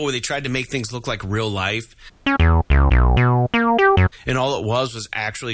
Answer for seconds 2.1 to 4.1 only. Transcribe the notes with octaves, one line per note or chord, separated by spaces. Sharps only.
C#4
E2
C#2
B1
B2
A#3
G4
F#2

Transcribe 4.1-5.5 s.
and all it was was actually